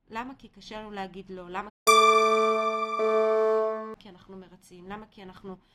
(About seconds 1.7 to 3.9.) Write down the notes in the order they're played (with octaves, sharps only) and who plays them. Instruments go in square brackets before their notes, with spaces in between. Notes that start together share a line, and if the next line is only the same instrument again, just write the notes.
[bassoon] A3 [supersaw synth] D6
[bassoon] A3